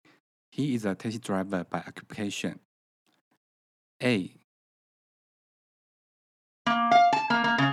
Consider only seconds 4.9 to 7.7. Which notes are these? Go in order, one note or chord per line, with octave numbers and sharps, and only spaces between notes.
A#3
F5
A5
A#3
A#3
C#3